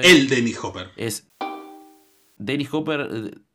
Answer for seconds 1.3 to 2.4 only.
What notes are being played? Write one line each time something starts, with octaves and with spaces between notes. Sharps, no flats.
D#4 G4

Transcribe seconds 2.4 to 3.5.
Dennis Hopper, eh,